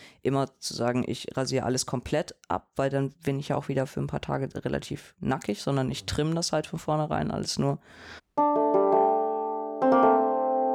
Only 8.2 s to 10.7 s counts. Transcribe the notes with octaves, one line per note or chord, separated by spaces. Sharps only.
D4
A3
G3
A3
C4
A#3
A3